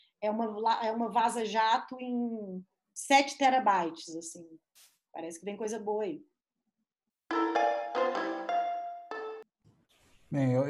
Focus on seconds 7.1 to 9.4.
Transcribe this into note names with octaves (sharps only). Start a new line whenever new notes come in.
E4 A4 A#4
D5 F5 G#5
B3 F4 C5
G3 E4
F5
A4